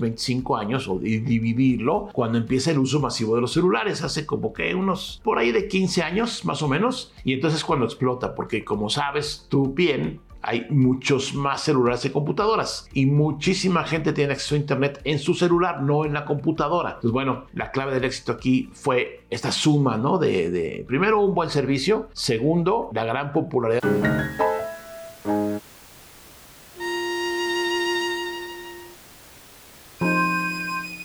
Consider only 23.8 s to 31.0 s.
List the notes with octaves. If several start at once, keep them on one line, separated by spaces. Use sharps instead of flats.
G#2 C#3 G3 F#6
F1 D2 D#4 F6 A#6
G#6
A4 C5 D#5 G#5 B5 E6
E5
G#2 G#3 D#4 G#5
F4 A#5
F3 D#4 C6 G6 D#7